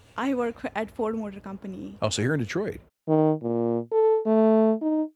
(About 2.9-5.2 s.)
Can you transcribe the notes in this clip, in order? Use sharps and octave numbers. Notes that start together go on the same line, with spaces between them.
D#3
A#2
A4
A3
D#4